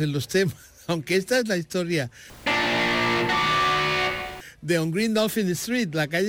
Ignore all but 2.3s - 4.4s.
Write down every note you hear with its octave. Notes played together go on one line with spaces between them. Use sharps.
A#2 D4
F#4 D5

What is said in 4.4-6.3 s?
de On Green Dolphin Street, la calle